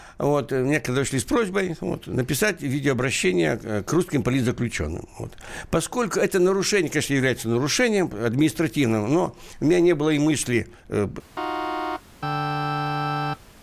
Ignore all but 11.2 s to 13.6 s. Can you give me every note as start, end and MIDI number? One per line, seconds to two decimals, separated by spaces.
11.37 11.96 63
11.37 11.96 65
11.37 11.96 66
12.23 13.33 50
12.23 13.33 79
12.23 13.33 88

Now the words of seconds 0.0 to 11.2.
Вот, мне когда шли с просьбой вот, написать видеообращение к русским политзаключенным. Вот. Поскольку это нарушение, конечно, является нарушением административным, но у меня не было и мысли э,